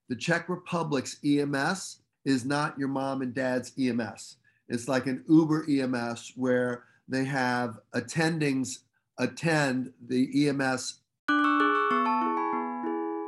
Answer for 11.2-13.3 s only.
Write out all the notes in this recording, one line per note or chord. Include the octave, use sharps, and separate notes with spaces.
D4 D6 F#6
D6
C#6 E6
G#4 D6 F#6
C#6 E6
B3 C#6 E6
A5 C#6
E4 G#4 A5 C#6
G#5 B5
B3
E4 G#4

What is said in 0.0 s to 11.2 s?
the Czech Republic's EMS is not your mom and dad's EMS. It's like an Uber EMS where they have attendings attend the EMS